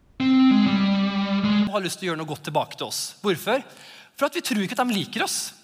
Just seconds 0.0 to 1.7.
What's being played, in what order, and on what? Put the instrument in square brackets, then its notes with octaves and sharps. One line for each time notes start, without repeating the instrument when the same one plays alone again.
[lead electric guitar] C4
G#3
G3
G#3